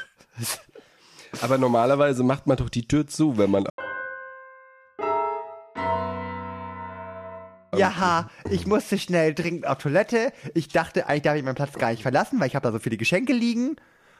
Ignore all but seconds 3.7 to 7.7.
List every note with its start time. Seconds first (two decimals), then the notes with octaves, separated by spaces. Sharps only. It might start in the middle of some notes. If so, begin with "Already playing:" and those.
3.78 C5 F#6
4.99 G#4 A4 E5 A#5 E6
5.75 F#2 B3 E5 A#5 C6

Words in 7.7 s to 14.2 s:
Ja, ich musste schnell dringend auf Toilette. Ich dachte, eigentlich darf ich meinen Platz gar nicht verlassen, weil ich habe da so viele Geschenke liegen.